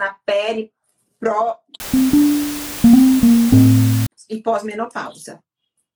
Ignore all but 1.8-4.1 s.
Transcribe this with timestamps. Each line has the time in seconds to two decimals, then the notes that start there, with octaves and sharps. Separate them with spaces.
1.93 C4
2.13 D4
2.84 A#3
2.93 C4
3.23 A#3
3.52 A2 C4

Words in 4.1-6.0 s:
e pós-menopausa.